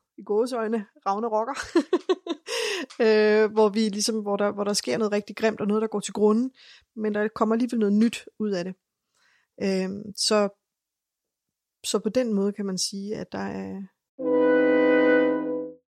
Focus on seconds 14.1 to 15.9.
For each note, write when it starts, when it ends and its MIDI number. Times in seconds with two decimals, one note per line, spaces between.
14.21 15.71 40
14.21 15.71 60
14.21 15.71 63
14.21 15.71 71